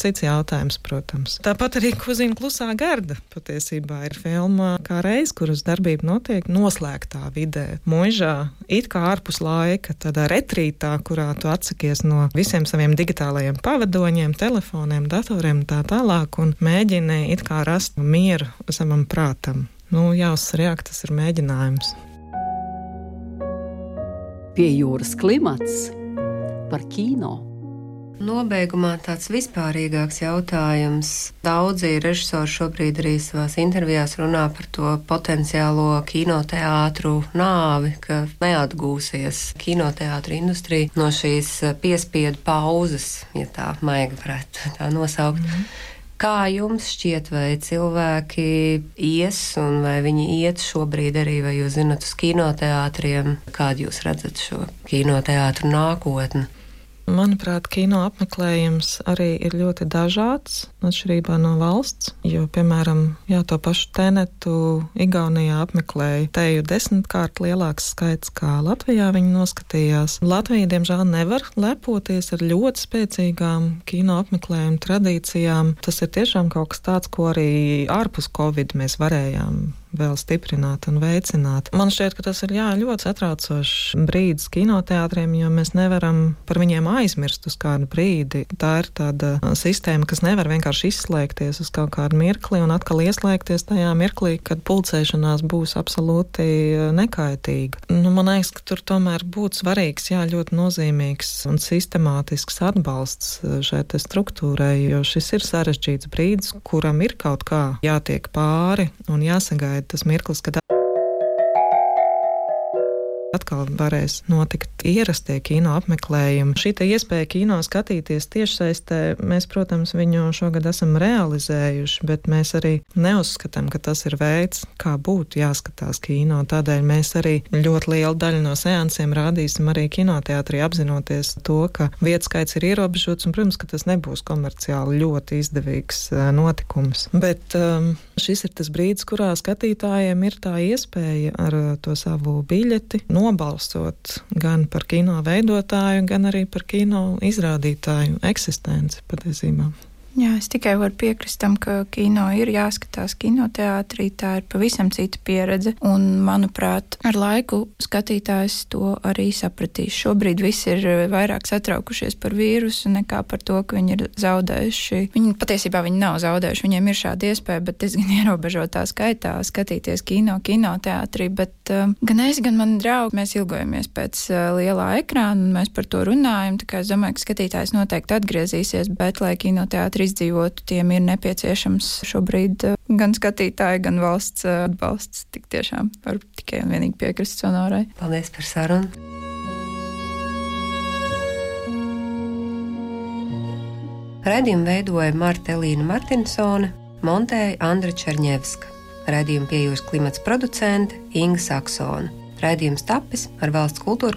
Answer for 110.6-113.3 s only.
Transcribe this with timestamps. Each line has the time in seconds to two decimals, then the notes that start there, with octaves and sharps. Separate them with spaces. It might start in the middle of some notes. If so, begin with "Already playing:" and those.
110.70 F#4 B4 D5 D#5 F5
110.96 E5
111.21 D#5
111.38 E5
111.55 F#5 G#5
111.72 F5 G5
111.97 E5 F#5
112.23 E5
112.49 D#5
112.73 F#4 B4 D5 D#5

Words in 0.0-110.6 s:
cits jautājums, protams. Tāpat arī Kuzina klusā garda patiesībā ir filma kā reiz, kuras darbība notiek noslēgtā vidē, mūžā, it kā ārpus laika, tādā retrītā, kurā tu atsakies no visiem saviem digitālajiem pavadoņiem, telefoniem, datoriem tā tālāk un mēģini it kā rast mieru savam prātam. Nu, jāuzsver, jā, tas ir mēģinājums. Pie jūras klimats par kino. Nobeigumā tāds vispārīgāks jautājums. Daudzi režisori šobrīd arī savās intervijās runā par to potenciālo kinoteātru nāvi, ka neatgūsies kinoteātra industrija no šīs piespiedu pauzes, ja tā maigi varētu tā nosaukt. Mm -hmm. Kā jums šķiet, vai cilvēki ies un vai viņi iet šobrīd arī, vai jūs zinat uz kinoteātriem, kādu jūs redzat šo kinoteātru nākotni? Manuprāt, kino apmeklējums arī ir ļoti dažāds, atšķirībā no valsts. Jo, piemēram, jā, to pašu tenetu Igaunijā apmeklēja teju desmitkārt lielāks skaits kā Latvijā viņi noskatījās. Latvija, diemžēl, nevar lepoties ar ļoti spēcīgām kino apmeklējumu tradīcijām. Tas ir tiešām kaut kas tāds, ko arī ārpus Covid mēs varējām vēl stiprināt un veicināt. Man šķiet, ka tas ir jā, ļoti satraucošs brīdis kinoteātriem, jo mēs nevaram par viņiem aizmirst uz kādu brīdi. Tā ir tāda sistēma, kas nevar vienkārši izslēgties uz kaut kādu mirkli un atkal ieslēgties tajā mirklī, kad pulcēšanās būs absolūti nekaitīga. Nu, man liekas, ka tur tomēr būtu svarīgs, jā, ļoti nozīmīgs un sistemātisks atbalsts šai struktūrai, jo šis ir sarežģīts brīdis, kuram ir kaut kā jātiek pāri un jāsagaida tas mirklis, kad